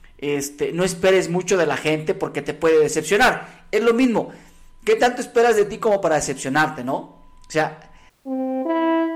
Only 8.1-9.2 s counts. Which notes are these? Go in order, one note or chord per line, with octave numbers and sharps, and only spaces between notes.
C4
E4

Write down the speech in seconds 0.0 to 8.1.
este, no esperes mucho de la gente porque te puede decepcionar. Es lo mismo. ¿Qué tanto esperas de ti como para decepcionarte, no? O sea,